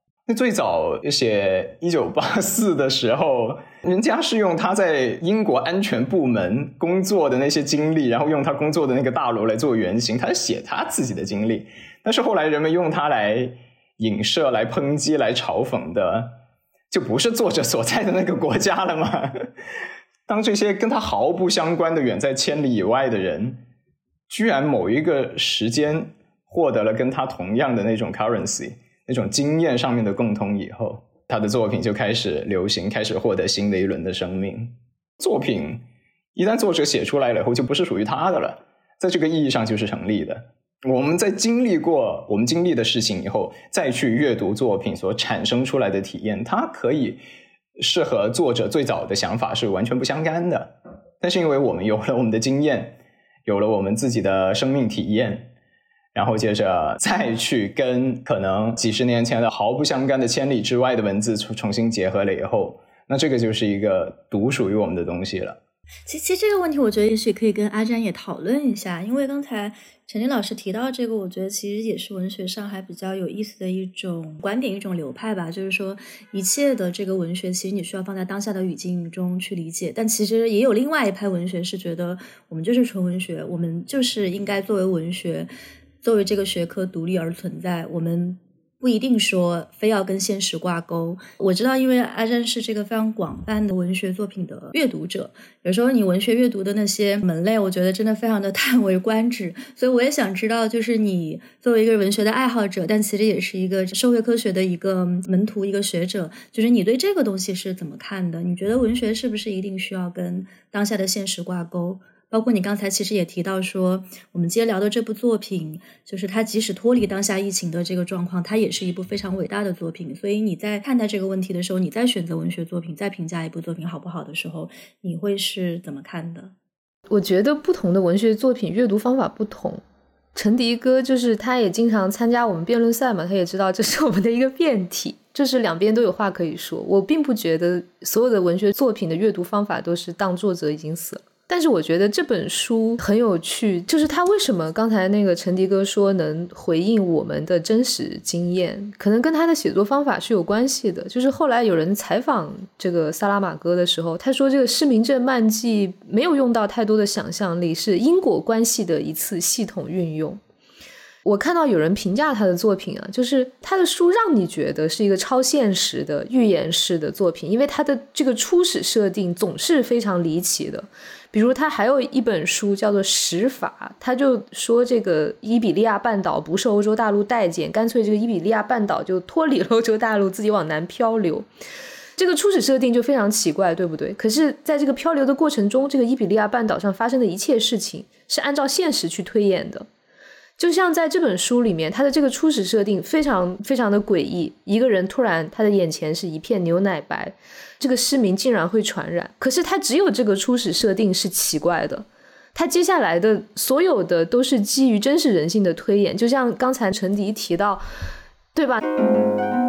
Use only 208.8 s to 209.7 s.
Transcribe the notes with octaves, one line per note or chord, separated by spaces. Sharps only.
D#4 F#4 C5
G#3 A3 C4 F4
G#2
F#5 G5
B3 C4